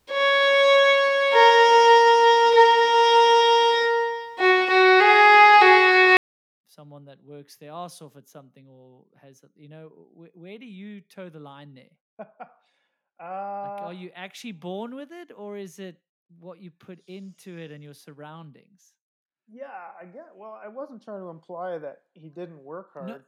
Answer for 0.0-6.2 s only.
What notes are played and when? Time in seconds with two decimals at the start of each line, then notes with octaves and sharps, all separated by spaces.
0.11 C#5
1.34 A#4
2.55 A#4
4.39 F#4
4.70 F#4
5.00 G#4
5.61 F#4